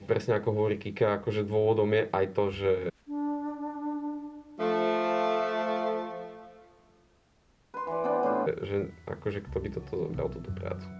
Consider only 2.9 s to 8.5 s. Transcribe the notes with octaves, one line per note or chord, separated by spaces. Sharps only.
D4
F3 A3
B4 C6
E3 D5
B3 C4 D4
A2 E4 F4 C5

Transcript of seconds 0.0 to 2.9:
Presne ako hovorí Kika, akože dôvodom je aj to, že,